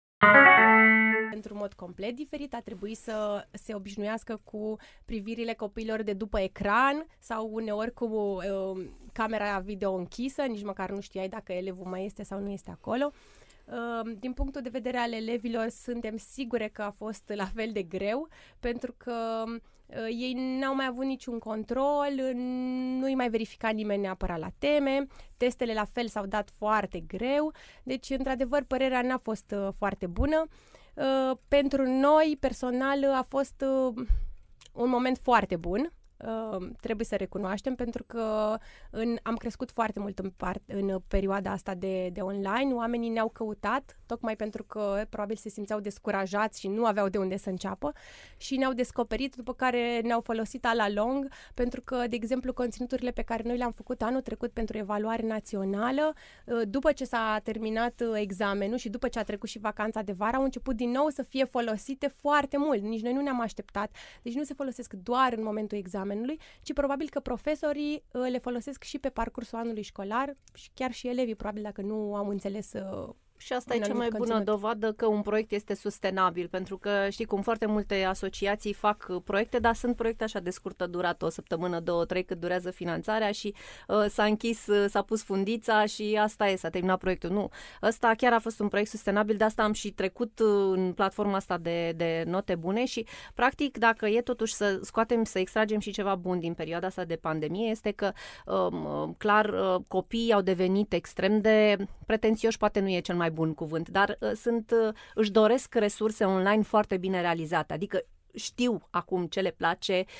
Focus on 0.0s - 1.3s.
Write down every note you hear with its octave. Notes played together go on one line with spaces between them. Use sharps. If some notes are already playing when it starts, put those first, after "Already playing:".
G#3
C#4
F#4
A3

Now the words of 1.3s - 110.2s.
într-un mod complet diferit, a trebuit să se obișnuiască cu privirile copiilor de după ecran sau uneori cu uh, camera video închisă, nici măcar nu știai dacă elevul mai este sau nu este acolo. Uh, din punctul de vedere al elevilor, suntem sigure că a fost la fel de greu, pentru că uh, ei n-au mai avut niciun control, nu-i mai verifica nimeni neapărat la teme, testele la fel s-au dat foarte greu, deci, într-adevăr, părerea n-a fost uh, foarte bună. Pentru noi, personal, a fost un moment foarte bun, Uh, trebuie să recunoaștem pentru că în, am crescut foarte mult în, part, în perioada asta de, de online. Oamenii ne-au căutat tocmai pentru că probabil se simțeau descurajați și nu aveau de unde să înceapă și ne-au descoperit, după care ne-au folosit la lung pentru că, de exemplu, conținuturile pe care noi le-am făcut anul trecut pentru evaluare națională, uh, după ce s-a terminat uh, examenul și după ce a trecut și vacanța de vară, au început din nou să fie folosite foarte mult. Nici noi nu ne-am așteptat. Deci nu se folosesc doar în momentul examenului examenului, ci probabil că profesorii uh, le folosesc și pe parcursul anului școlar și chiar și elevii, probabil dacă nu au înțeles uh, și asta e cea mai bună conținut. dovadă că un proiect este sustenabil, pentru că știi cum foarte multe asociații fac uh, proiecte, dar sunt proiecte așa de scurtă durată, o săptămână, două, trei, cât durează finanțarea și uh, s-a închis, uh, s-a pus fundița și asta e, s-a terminat proiectul. Nu, ăsta chiar a fost un proiect sustenabil, de asta am și trecut uh, în platforma asta de, de note bune și, practic, dacă e totuși să scoatem, să extragem și ceva bun din perioada asta de pandemie, este că, um, uh, clar, uh, copiii au devenit extrem de pretențioși, poate nu e cel mai mai bun cuvânt, dar uh, sunt, uh, își doresc resurse online foarte bine realizate, adică știu acum ce le place,